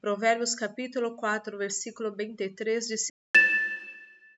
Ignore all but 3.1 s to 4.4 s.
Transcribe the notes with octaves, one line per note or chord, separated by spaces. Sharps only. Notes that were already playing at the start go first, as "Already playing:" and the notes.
A6 E7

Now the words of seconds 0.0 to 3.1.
Provérbios capítulo 4, versículo 23 diz